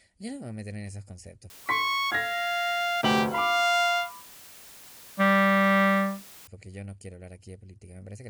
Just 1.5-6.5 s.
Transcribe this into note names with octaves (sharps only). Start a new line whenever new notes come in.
C6 C#6 B6
F5 G#6 A#6
F1 D2 G4 F#7
F5 B5 D6
G3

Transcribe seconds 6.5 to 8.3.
porque yo no quiero hablar aquí de política. Me parece que